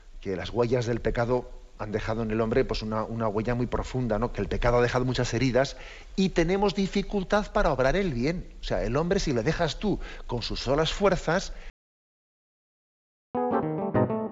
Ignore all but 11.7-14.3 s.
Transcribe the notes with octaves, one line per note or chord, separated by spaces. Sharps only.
B3 G#4
A#3 C#4 G4 A4 C5
D#3
G3 A3
G#2 B2 C4 D#5 A5 A#5
A3